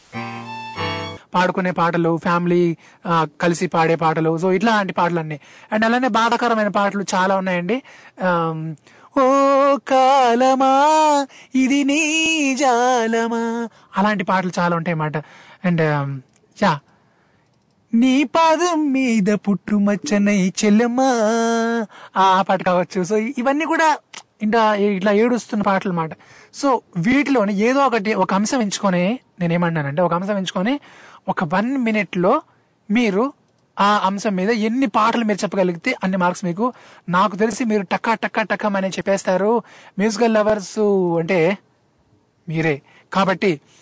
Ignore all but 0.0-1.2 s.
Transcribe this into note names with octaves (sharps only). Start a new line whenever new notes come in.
A#2 G3 G5
A5
G2 E3 A3 C#6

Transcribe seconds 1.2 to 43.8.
పాడుకునే పాటలు ఫ్యామిలీ కలిసి పాడే పాటలు. సో ఇట్లాంటి పాటలన్నీ. అండ్ అలానే బాధాకరమైన పాటలు చాలా ఉన్నాయండి. ఓ కాలమా ఇది నీ జాలమా అలాంటి పాటలు చాలా ఉంటాయి అన్నమాట అండ్ యా. నీ పాదం మీద పుట్టుమచ్చనై చెల్లెమ్మా. ఆ పాట కావచ్చు. సో ఇవన్నీ కూడా ఇంకా ఇట్లా ఏడుస్తున్న పాటలు అన్నమాట సో వీటిలోని ఏదో ఒకటి ఒక అంశం ఎంచుకొని నేనేమన్నానంటే ఒక అంశం ఎంచుకొని ఒక వన్ మినిట్లో మీరు ఆ అంశం మీద ఎన్ని పాటలు మీరు చెప్పగలిగితే అన్ని మార్క్స్ మీకు నాకు తెలిసి మీరు టక్కా టక్కా టక్కం అని చెప్పేస్తారు. మ్యూజికల్ లవర్స్ అంటే మీరే. కాబట్టి